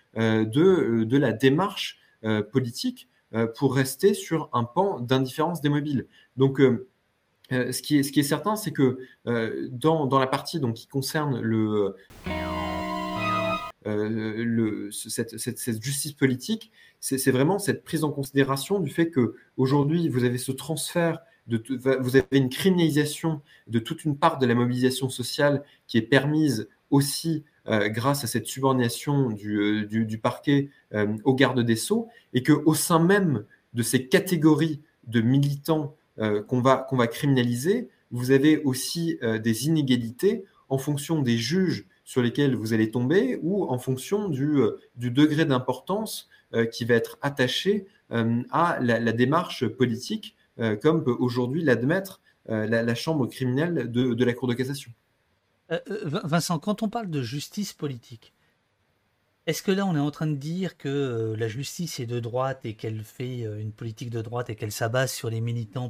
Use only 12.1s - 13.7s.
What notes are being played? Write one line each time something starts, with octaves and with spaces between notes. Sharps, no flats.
E2 F#3 D#4 F5 B5 C6
A2 E5 D#6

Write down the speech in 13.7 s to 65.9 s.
euh, cette, cette, justice politique, c'est vraiment cette prise en considération du fait que aujourd'hui vous avez ce transfert, de, vous avez une criminalisation de toute une part de la mobilisation sociale qui est permise aussi grâce à cette subordination du, du, parquet au garde des sceaux, et que au sein même de ces catégories de militants qu'on va, qu'on va criminaliser, vous avez aussi euh, des inégalités en fonction des juges sur lesquels vous allez tomber ou en fonction du, euh, du degré d'importance euh, qui va être attaché à la, démarche politique, comme peut aujourd'hui l'admettre la, chambre criminelle de, de, la Cour de cassation. Vincent, quand on parle de justice politique, est-ce que là, on est en train de dire que euh, la justice est de droite et qu'elle fait euh, une politique de droite et qu'elle s'abasse sur les militants